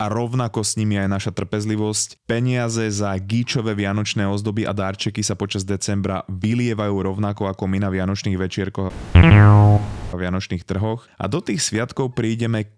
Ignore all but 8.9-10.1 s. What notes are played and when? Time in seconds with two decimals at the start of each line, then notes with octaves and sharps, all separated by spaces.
9.15 F2
9.23 E3
9.31 G#2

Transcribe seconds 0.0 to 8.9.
a rovnako s nimi aj naša trpezlivosť. Peniaze za gíčové vianočné ozdoby a darčeky sa počas decembra vylievajú rovnako ako my na vianočných večierkoch